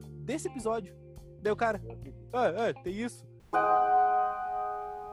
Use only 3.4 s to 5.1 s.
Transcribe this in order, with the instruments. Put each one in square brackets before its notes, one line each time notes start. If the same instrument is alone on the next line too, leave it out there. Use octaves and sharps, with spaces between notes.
[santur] G#3 D#5 F#5 G5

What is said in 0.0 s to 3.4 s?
desse episódio. Deu, cara, é, é, tem isso.